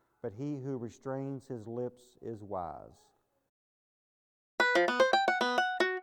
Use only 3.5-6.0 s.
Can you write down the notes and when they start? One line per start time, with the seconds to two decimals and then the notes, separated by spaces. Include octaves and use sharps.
4.60 B4
4.75 F3
4.88 B3
5.00 C5
5.13 G5
5.28 F#5
5.41 B3
5.58 F#5
5.80 F#4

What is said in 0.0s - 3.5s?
but he who restrains his lips is wise.